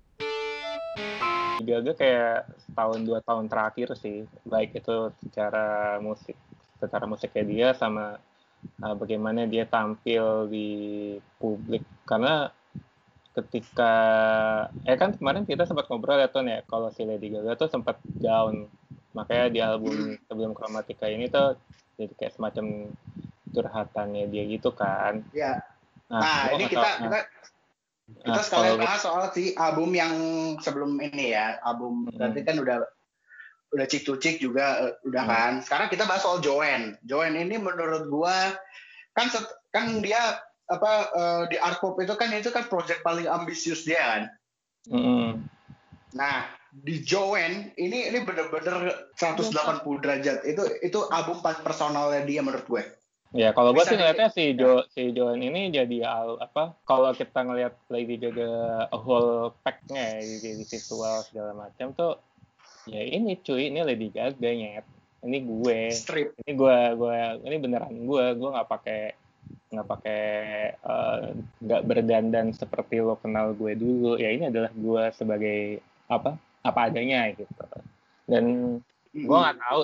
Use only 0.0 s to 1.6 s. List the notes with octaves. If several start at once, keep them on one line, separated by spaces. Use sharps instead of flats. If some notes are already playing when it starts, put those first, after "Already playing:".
D4 A4
E5
G#3 A3 C#4
F4 C6 E6 D7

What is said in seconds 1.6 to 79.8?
Gaga kayak setahun dua tahun terakhir sih, baik itu secara musik, secara musiknya dia sama uh, bagaimana dia tampil di publik. Karena ketika, eh kan kemarin kita sempat ngobrol ya Ton ya, kalau si Lady Gaga tuh sempat down, makanya di album sebelum Chromatica ini tuh jadi kayak semacam curhatannya dia gitu kan. Ya. Nah, gua ini kita tahu- nah, kita kita Nah, sekalian kalau- bahas soal si album yang sebelum ini ya, album Hmm. berarti kan udah udah cik cik juga eh, udah Hmm. kan. Sekarang kita bahas soal Joanne. Joanne ini menurut gua kan set- kan dia apa eh, di art pop itu kan itu kan project paling ambisius dia kan. Mm-mm. Nah, di Joanne ini ini bener-bener 180 derajat. Itu itu album paling personalnya dia menurut gue. Ya kalau gue sih ngeliatnya si Jo si Joan ini jadi al, apa? Kalau kita ngeliat Lady Gaga whole pack-nya ya, di, di visual segala macam tuh, ya ini cuy ini Lady Gaga nyet. Ini gue, Strip. ini gue gue ini beneran gue, gue nggak pakai nggak pakai eh, nggak berdandan seperti lo kenal gue dulu. Ya ini adalah gue sebagai apa apa adanya gitu. Dan gue nggak tahu